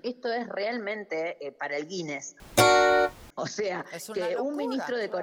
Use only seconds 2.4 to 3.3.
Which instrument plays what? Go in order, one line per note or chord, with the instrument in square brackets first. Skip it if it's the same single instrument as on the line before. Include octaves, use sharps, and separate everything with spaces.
[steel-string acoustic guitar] D4 F#4 A#4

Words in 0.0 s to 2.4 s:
Esto es realmente eh, para el Guinness.